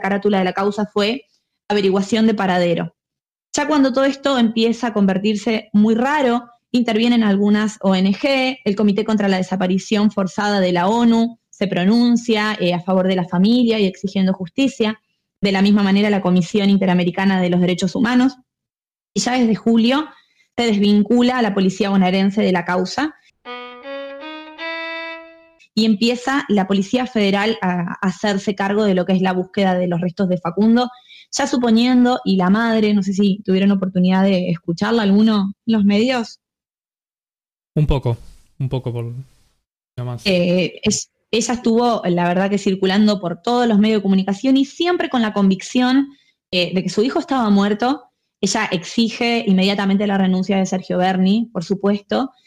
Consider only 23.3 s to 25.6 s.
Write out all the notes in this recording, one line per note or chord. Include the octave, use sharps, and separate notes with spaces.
B3
C#4
D#4
E4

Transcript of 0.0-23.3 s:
carátula de la causa fue averiguación de paradero. Ya cuando todo esto empieza a convertirse muy raro, intervienen algunas ONG, el Comité contra la Desaparición Forzada de la ONU se pronuncia eh, a favor de la familia y exigiendo justicia, de la misma manera la Comisión Interamericana de los Derechos Humanos, y ya desde julio se desvincula a la policía bonaerense de la causa